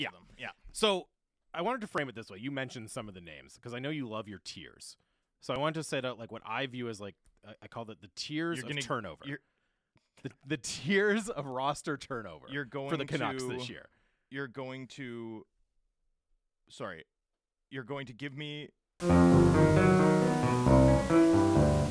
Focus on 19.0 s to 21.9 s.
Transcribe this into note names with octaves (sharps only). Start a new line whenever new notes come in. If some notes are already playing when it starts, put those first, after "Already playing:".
Already playing: F3
F2
G1
D#3
F#3
D#3
B3
B2
C2
C#4
E3
G2
D2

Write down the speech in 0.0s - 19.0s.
Yeah. them? Yeah. So I wanted to frame it this way. You mentioned some of the names because I know you love your tiers. So I wanted to set out like what I view as like I- I call it the tiers You're of gonna- turnover. the, the tiers of roster turnover. You're going for the Canucks to- this year. you're going to sorry you're going to give me